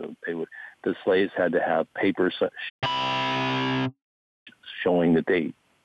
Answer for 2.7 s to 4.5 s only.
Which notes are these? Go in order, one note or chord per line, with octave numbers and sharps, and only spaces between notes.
C3 B5